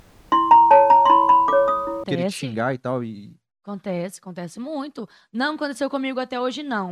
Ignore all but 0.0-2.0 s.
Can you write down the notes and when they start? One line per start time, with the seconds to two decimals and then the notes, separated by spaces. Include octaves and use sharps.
0.32 E4 C6
0.51 A#5
0.70 A4 C#5 A5
0.90 A#5
1.05 C6
1.09 E4 B5
1.29 B5
1.48 A4 C#5 D6
1.68 D#6
1.87 E4